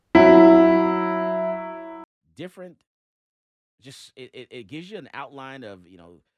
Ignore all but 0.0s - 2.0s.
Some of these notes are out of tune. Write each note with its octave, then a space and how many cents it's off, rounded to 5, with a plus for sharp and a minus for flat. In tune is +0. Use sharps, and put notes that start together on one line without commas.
F#3 +0 E4 +0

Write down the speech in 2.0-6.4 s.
different, just, it, it, it gives you an outline of, you know,